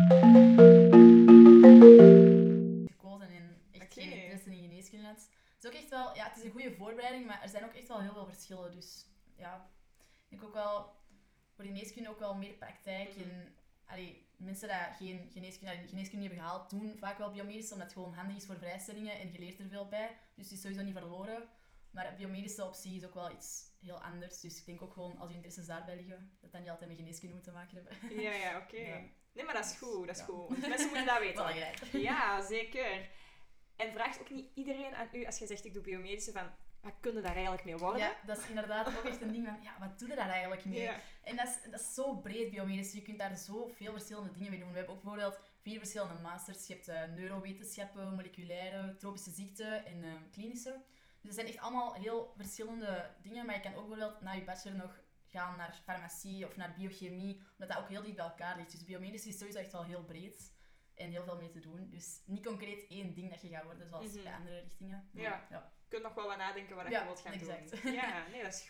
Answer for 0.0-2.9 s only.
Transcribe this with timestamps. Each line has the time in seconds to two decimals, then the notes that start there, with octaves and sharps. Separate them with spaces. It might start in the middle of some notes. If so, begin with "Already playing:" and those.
Already playing: F3
0.11 C5
0.23 A#3
0.35 C5
0.58 F3 A#4
0.93 A#3 F4
1.28 A#3 F4
1.46 F4
1.63 A#3 C5
1.81 A#4
1.99 F3 G4